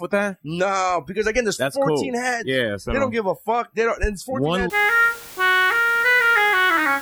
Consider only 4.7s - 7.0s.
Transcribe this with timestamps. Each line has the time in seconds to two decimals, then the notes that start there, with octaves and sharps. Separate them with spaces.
4.73 G#4
4.89 A#4
5.39 F#4
5.71 A#4
6.04 B4
6.20 A#4
6.36 G#4
6.53 F#4
6.70 E4
6.78 D#4
6.86 C#4